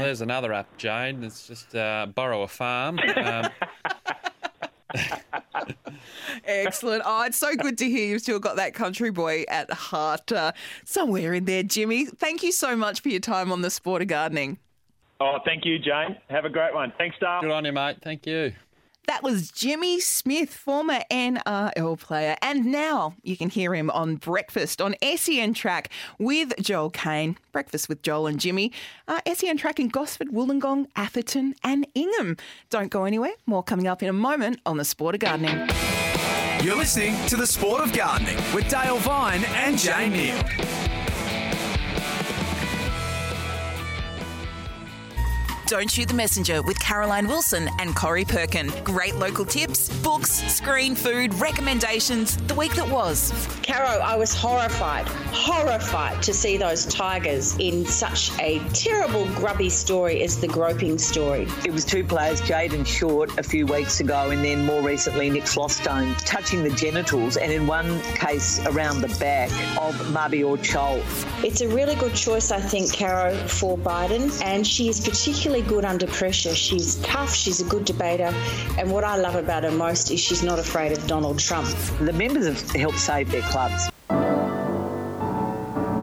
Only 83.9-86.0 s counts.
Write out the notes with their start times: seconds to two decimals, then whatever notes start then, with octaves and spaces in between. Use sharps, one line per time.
84.10 G1 G2 D3 B3 D4 E5
84.22 D5
84.28 E5
84.65 G1 G2 D3 B3 D4
85.20 B1 A2 A3 D4 A5
85.75 B1 A2 A3 D4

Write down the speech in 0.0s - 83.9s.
Well, there's another app, Jane. It's just uh, borrow a farm. Um, Excellent. Oh, it's so good to hear you've still got that country boy at heart uh, somewhere in there, Jimmy. Thank you so much for your time on the sport of gardening. Oh, thank you, Jane. Have a great one. Thanks, Dale. good on you, mate. Thank you. That was Jimmy Smith, former NRL player, and now you can hear him on Breakfast on SEN Track with Joel Kane. Breakfast with Joel and Jimmy. Uh, SEN Track in Gosford, Wollongong, Atherton, and Ingham. Don't go anywhere. More coming up in a moment on the Sport of Gardening. You're listening to The Sport of Gardening with Dale Vine and Jane Nield. Don't Shoot the Messenger with Caroline Wilson and Corey Perkin. Great local tips, books, screen food, recommendations. The week that was. Caro, I was horrified, horrified to see those tigers in such a terrible, grubby story as the groping story. It was two players, Jayden Short a few weeks ago, and then more recently Nick Vlaustin, touching the genitals, and in one case around the back of Mabior Chol. It's a really good choice, I think, Caro, for Biden, and she is particularly good under pressure. She's tough, she's a good debater, and what I love about her most is she's not afraid of Donald Trump. The members have helped save their clubs.